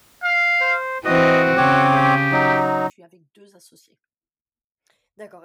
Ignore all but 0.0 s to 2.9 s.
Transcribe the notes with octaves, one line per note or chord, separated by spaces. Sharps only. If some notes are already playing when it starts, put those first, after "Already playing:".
F5
C5
E3 C4 F#4 D#5 D#6
C#3 C4 C#5 D6
G4
F#3 D#4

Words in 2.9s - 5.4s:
suis avec deux associés. D'accord.